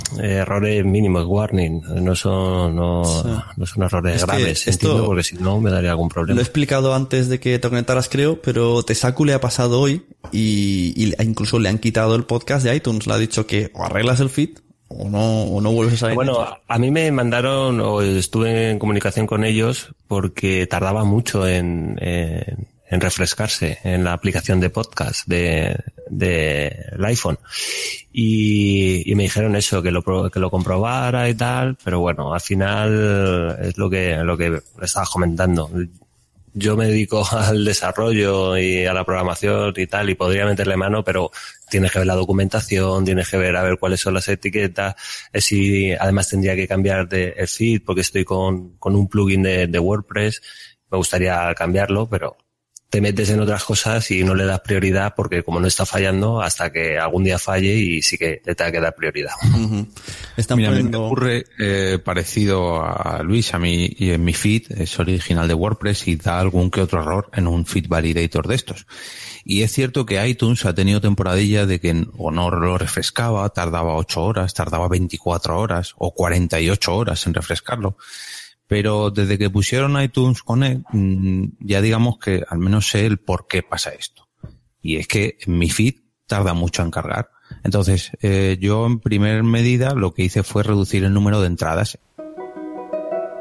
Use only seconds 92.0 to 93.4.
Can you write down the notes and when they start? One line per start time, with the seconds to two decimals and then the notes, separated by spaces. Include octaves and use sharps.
92.18 D#4 D#5
92.37 F#4 B4
92.56 D#4
92.75 F#4 B4
92.92 D#4 D#5
93.11 F#4 B4 E5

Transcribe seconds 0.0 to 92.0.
eh, errores mínimos, warning, no son, no, Sí. no son errores Es graves, esto- entiendo, porque si no me daría algún Lo he problema. explicado antes de que te conectaras, creo, pero Tesaku le ha pasado hoy y, y incluso le han quitado el podcast de iTunes. Le ha dicho que o arreglas el feed o no, o no vuelves a salir. Bueno, a mí me mandaron, o estuve en comunicación con ellos, porque tardaba mucho en, en, en refrescarse en la aplicación de podcast de, de el iPhone. Y, y me dijeron eso, que lo, que lo comprobara y tal, pero bueno, al final es lo que, lo que estabas comentando. Yo me dedico al desarrollo y a la programación y tal, y podría meterle mano, pero tienes que ver la documentación, tienes que ver a ver cuáles son las etiquetas, eh, si además tendría que cambiar de el feed porque estoy con, con un plugin de, de WordPress, me gustaría cambiarlo, pero te metes en otras cosas y no le das prioridad porque como no está fallando, hasta que algún día falle y sí que te tenga que dar prioridad. Están Mira, a mí me ocurre eh, parecido a Luis, a mí y en mi feed es original de WordPress y da algún que otro error en un feed validator de estos. Y es cierto que iTunes ha tenido temporadilla de que o no lo refrescaba, tardaba 8 horas, tardaba 24 horas o 48 horas en refrescarlo. Pero desde que pusieron iTunes Connect, mm, ya digamos que al menos sé el por qué pasa esto. Y es que mi feed tarda mucho en cargar. Entonces, eh, yo en primer medida lo que hice fue reducir el número de entradas.